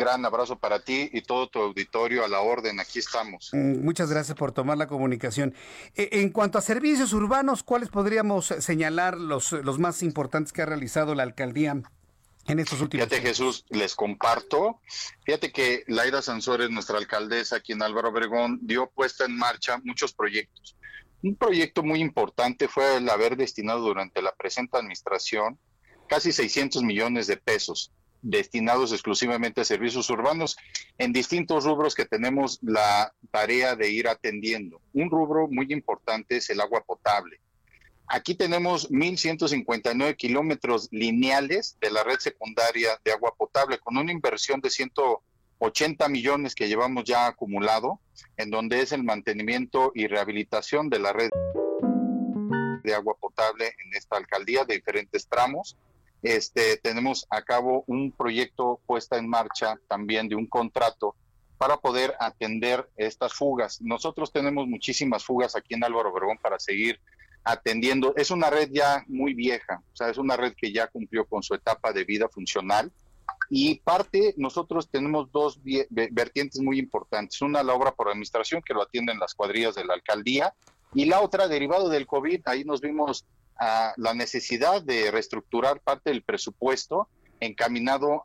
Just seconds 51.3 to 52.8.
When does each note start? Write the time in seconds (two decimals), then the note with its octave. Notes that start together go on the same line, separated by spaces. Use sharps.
51.32 F2 C#5
51.55 E4 G4 G#4 A#4 B4 D5
51.82 G3 G#3 B3 C4 D#4 F5
52.36 G#3
52.49 C#3 A#3 G4 A#5 F#6 A6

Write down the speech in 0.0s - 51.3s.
gran abrazo para ti y todo tu auditorio a la orden. Aquí estamos. Mm, muchas gracias por tomar la comunicación. E, en cuanto a servicios urbanos, ¿cuáles podríamos señalar los, los más importantes que ha realizado la alcaldía? En estos últimos Fíjate, Jesús, les comparto. Fíjate que Laida Sansores, nuestra alcaldesa aquí en Álvaro Obregón, dio puesta en marcha muchos proyectos. Un proyecto muy importante fue el haber destinado durante la presente administración casi 600 millones de pesos destinados exclusivamente a servicios urbanos en distintos rubros que tenemos la tarea de ir atendiendo. Un rubro muy importante es el agua potable Aquí tenemos 1.159 kilómetros lineales de la red secundaria de agua potable con una inversión de 180 millones que llevamos ya acumulado, en donde es el mantenimiento y rehabilitación de la red